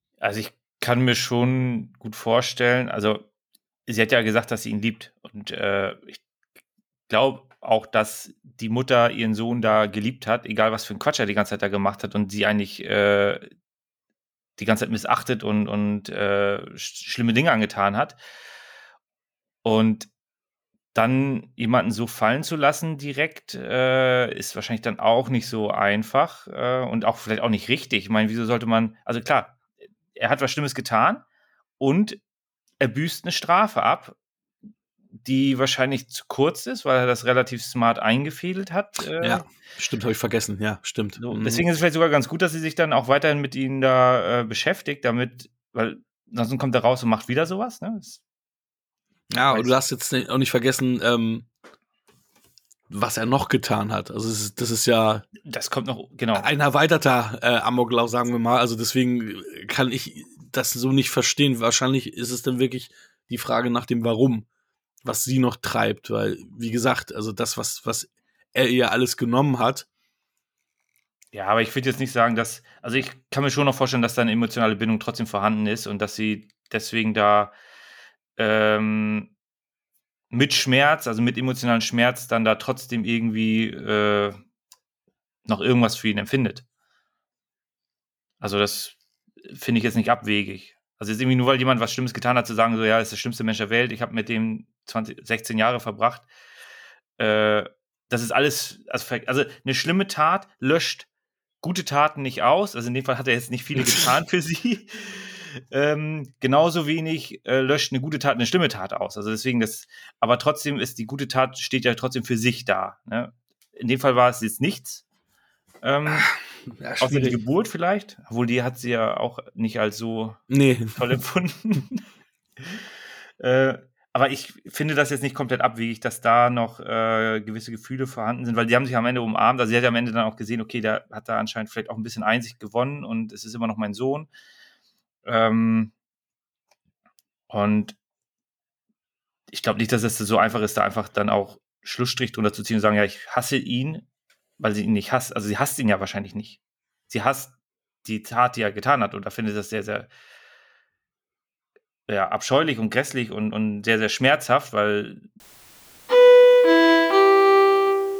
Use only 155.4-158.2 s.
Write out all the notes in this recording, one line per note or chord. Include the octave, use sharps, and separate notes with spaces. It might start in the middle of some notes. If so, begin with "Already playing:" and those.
B4
E4
G4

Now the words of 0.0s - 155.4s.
Also ich kann mir schon gut vorstellen, also sie hat ja gesagt, dass sie ihn liebt und äh, ich glaube auch, dass die Mutter ihren Sohn da geliebt hat, egal was für ein Quatsch er die ganze Zeit da gemacht hat und sie eigentlich äh, die ganze Zeit missachtet und, und äh, schlimme Dinge angetan hat. Und dann jemanden so fallen zu lassen direkt, äh, ist wahrscheinlich dann auch nicht so einfach äh, und auch vielleicht auch nicht richtig. Ich meine, wieso sollte man, also klar, er hat was Schlimmes getan und er büßt eine Strafe ab die wahrscheinlich zu kurz ist, weil er das relativ smart eingefädelt hat. Äh, ja, stimmt, habe ich vergessen. Ja, stimmt. So, mhm. deswegen ist es vielleicht sogar ganz gut, dass sie sich dann auch weiterhin mit ihnen da äh, beschäftigt, damit, weil sonst kommt er raus und macht wieder sowas. Ne? Das ja, aber du hast jetzt auch nicht vergessen, ähm, was er noch getan hat. Also das ist, das ist ja das kommt noch genau ein erweiterter äh, Amoklauf, sagen wir mal. Also deswegen kann ich das so nicht verstehen. Wahrscheinlich ist es dann wirklich die Frage nach dem Warum was sie noch treibt, weil, wie gesagt, also das, was, was er ihr alles genommen hat. Ja, aber ich würde jetzt nicht sagen, dass, also ich kann mir schon noch vorstellen, dass da eine emotionale Bindung trotzdem vorhanden ist und dass sie deswegen da ähm, mit Schmerz, also mit emotionalen Schmerz, dann da trotzdem irgendwie äh, noch irgendwas für ihn empfindet. Also das finde ich jetzt nicht abwegig. Also jetzt irgendwie nur, weil jemand was Schlimmes getan hat, zu sagen, so, ja, ist der schlimmste Mensch der Welt, ich habe mit dem 20, 16 Jahre verbracht. Äh, das ist alles, also, also eine schlimme Tat löscht gute Taten nicht aus. Also in dem Fall hat er jetzt nicht viele getan für sie. Ähm, genauso wenig äh, löscht eine gute Tat eine schlimme Tat aus. Also deswegen das, aber trotzdem ist die gute Tat steht ja trotzdem für sich da. Ne? In dem Fall war es jetzt nichts. Ähm, ja, außer die Geburt vielleicht, obwohl die hat sie ja auch nicht als so nee. toll empfunden. äh, aber ich finde das jetzt nicht komplett abwegig, dass da noch äh, gewisse Gefühle vorhanden sind, weil die haben sich am Ende umarmt. Also sie hat ja am Ende dann auch gesehen, okay, der hat da anscheinend vielleicht auch ein bisschen Einsicht gewonnen und es ist immer noch mein Sohn. Ähm, und ich glaube nicht, dass es so einfach ist, da einfach dann auch Schlussstrich drunter zu ziehen und sagen, ja, ich hasse ihn, weil sie ihn nicht hasst. Also sie hasst ihn ja wahrscheinlich nicht. Sie hasst die Tat, die er getan hat und da findet das sehr, sehr ja, abscheulich und grässlich und, und sehr, sehr schmerzhaft, weil